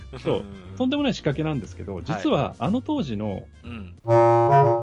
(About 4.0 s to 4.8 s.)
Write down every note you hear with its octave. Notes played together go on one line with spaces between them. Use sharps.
A#2
C#3
A#2